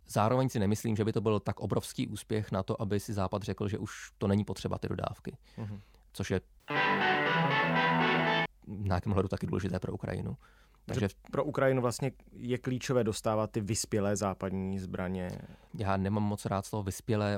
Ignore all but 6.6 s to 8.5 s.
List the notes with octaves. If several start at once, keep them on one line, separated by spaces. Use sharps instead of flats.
D3
G4 B4
G2
F#4 A4
D3
E3 G4 B4
C#3
A4 C#5
E2
G4 B4
E2
A2 F#4 A4
E3
A4